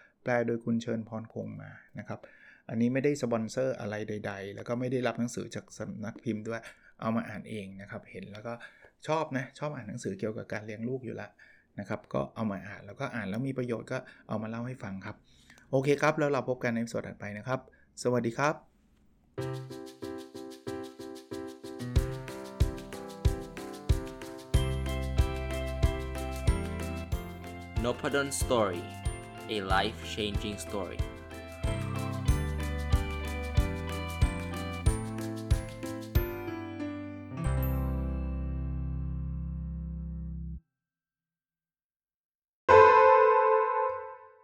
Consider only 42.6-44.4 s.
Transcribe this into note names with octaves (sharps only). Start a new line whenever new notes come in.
A4 B4 C5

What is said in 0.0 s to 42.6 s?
แปลโดยคุณเชิญพรคงมานะครับอันนี้ไม่ได้สปอนเซอร์อะไรใด ๆ แล้วก็ไม่ได้รับหนังสือจากสำนักพิมพ์ด้วยเอามาอ่านเองนะครับ เห็นแล้วก็ชอบนะ ชอบอ่านหนังสือเกี่ยวกับการเลี้ยงลูกอยู่ละนะครับก็เอามาอ่านแล้วก็อ่านแล้วมีประโยชน์ก็เอามาเล่าให้ฟังครับโอเคครับ แล้วเราพบกันในสดถัดไปนะครับสวัสดีครับ n o p a d o n Story a life changing story